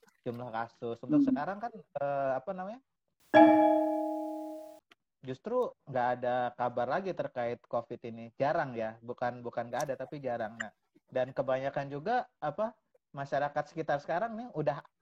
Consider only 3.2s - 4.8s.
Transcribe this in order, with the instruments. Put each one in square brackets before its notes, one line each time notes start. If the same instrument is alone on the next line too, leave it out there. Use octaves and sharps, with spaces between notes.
[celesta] D#4 D#5 E5 G#5